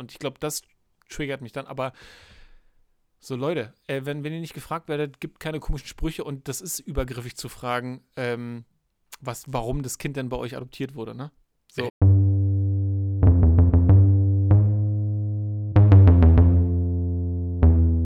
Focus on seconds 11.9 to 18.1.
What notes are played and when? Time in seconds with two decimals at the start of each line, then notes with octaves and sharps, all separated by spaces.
12.02 G2
13.22 F#2
13.27 F2
13.43 E2
13.58 F2
13.73 F2
13.89 G2
14.51 G#2
15.76 G#2
15.91 G2
16.07 F2
16.22 E2
16.37 F2
17.62 E2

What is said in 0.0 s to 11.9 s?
Und ich glaube, das triggert mich dann. Aber so, Leute, äh, wenn, wenn ihr nicht gefragt werdet, gibt keine komischen Sprüche und das ist übergriffig zu fragen, ähm, was, warum das Kind denn bei euch adoptiert wurde, ne? So.